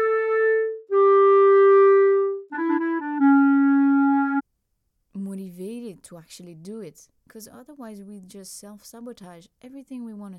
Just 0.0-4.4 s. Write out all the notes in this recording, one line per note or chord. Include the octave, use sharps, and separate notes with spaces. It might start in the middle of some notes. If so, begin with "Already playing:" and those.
Already playing: A4
G4
D4
E4
D4
E4
D4
C#4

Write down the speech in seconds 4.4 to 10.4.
motivated to actually do it because otherwise we just self sabotage everything we want to